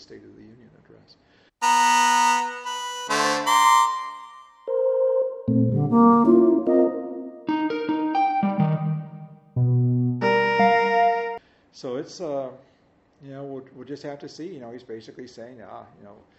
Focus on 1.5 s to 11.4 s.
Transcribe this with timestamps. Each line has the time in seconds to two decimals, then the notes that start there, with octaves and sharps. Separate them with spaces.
1.63 B3 A#5
2.66 B4
3.10 D3 A3 C5
3.47 A#5 C6 D6
4.68 A#4 C5
5.48 A#2 A3 C4
5.72 D3 G3
5.90 A#3
6.26 C#4 E4 F4
6.67 C4 F4 A#4 D#5
7.49 D#4
7.70 A#4
7.89 D#4
8.15 G5
8.43 G3
8.60 D#3
9.56 B2
10.22 G3 A#4
10.59 F5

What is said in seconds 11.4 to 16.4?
So it's, you know, we'll, we'll, just have to see. You know, he's basically saying, ah, you know,